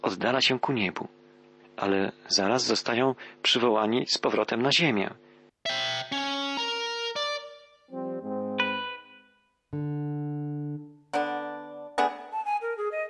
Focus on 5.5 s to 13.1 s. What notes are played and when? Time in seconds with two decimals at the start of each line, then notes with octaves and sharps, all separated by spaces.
5.66 E5 G5
6.12 C#4
6.57 A#4 A#5
7.16 D5
7.90 F3 G3 C4
8.22 G#2 G#3 C4
8.60 B4
9.73 D3
11.13 D3 B3 D4
11.98 A3 B3 D4 G#4
12.32 A5
12.45 G#5
12.62 A#4
12.77 G#4
12.92 D#5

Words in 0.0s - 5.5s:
oddala się ku niebu, ale zaraz zostają przywołani z powrotem na ziemię.